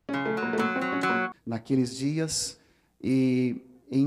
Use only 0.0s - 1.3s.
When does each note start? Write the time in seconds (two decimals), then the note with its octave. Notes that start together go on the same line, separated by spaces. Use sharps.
0.09 C#3 C#4
0.26 A3
0.37 F#3
0.43 A#3
0.53 A3
0.58 F#3 A#3
0.76 C4
0.81 F#3
0.92 C#4
1.03 F#3
1.09 A#3